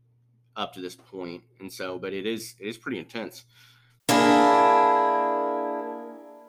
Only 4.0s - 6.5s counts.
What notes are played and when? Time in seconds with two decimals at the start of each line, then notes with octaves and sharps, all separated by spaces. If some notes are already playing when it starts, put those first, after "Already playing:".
4.09 A#3 D4 E4 G#4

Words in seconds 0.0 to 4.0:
up to this. And so but it is it is pretty intense.